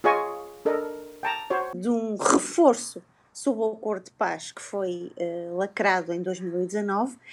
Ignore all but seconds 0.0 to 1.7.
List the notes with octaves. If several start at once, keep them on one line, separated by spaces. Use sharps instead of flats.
F4 G#4 C#5 D#5 G#5 C#6
D4 A4 A#4 D#5
G5 A5 A#5
F#4 C5 C#5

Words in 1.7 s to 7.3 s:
de, um reforço sobre o acordo de paz que foi lacrado em 2019,